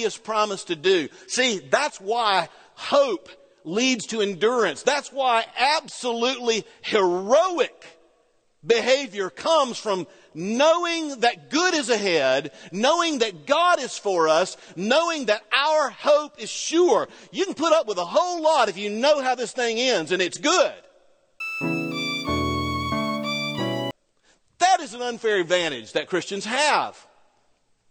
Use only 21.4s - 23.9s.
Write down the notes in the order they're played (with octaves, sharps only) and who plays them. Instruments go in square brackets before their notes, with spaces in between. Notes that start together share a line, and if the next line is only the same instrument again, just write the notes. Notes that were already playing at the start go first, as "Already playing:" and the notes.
Already playing: [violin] E6
[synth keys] C#3 E3 B3 E4
[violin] D6
[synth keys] E2 B2 A3 D4 [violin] C#6
[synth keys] D3 A3 D4
[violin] D6
[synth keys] B2 G3 C#4 E4 [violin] B5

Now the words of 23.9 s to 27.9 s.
That is an unfair advantage that Christians have.